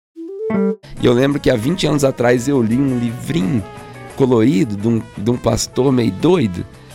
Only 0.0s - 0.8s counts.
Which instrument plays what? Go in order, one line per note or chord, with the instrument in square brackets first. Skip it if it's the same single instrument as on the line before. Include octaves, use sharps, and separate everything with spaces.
[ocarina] E4
G4
A4
[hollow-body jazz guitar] A3
[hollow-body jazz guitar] G3 [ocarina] A4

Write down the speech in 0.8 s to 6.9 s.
e eu lembro que há 20 anos atrás eu li um livrinho colorido de um, de um pastor meio doido,